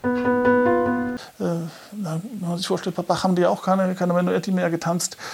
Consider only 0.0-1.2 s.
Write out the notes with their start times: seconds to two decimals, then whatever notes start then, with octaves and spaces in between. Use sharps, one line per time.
0.04 B3
0.25 B3
0.45 B3
0.65 F4
0.86 B3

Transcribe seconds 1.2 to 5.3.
wenn man sich vorstellt, bei Bach haben die ja auch keine, keine Menuetti mehr getanzt.